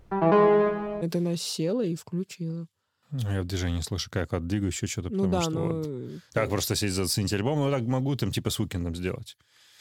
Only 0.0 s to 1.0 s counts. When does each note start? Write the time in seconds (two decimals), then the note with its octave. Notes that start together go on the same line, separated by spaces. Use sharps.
0.11 G3
0.21 E3
0.32 G#3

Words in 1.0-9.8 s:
Это она села и включила. Ну, я в движении слышу, как отдвигаю еще что-то, ну, потому да, что ну... вот... Так просто сесть заценить альбом, ну так могу там типа с Уикендом сделать.